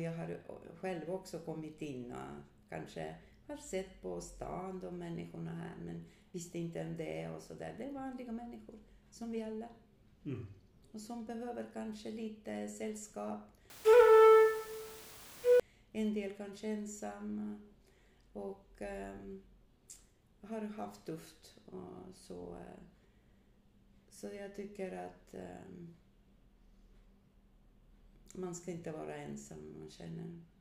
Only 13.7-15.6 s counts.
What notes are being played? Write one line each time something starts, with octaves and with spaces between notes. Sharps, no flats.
A4
B4
A4
B4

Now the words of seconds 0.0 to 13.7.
jag har själv också kommit in och kanske har sett på stan de människorna här men visste inte om det och sådär. Det är vanliga människor, som vi alla. Mm. Och som behöver kanske lite sällskap.